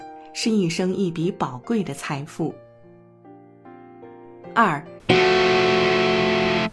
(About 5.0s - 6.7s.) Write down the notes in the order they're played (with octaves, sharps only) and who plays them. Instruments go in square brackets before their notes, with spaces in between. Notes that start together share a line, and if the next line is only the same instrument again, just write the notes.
[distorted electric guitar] F3 A3 [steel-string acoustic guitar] F#4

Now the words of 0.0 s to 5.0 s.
是一生一笔宝贵的财富。二。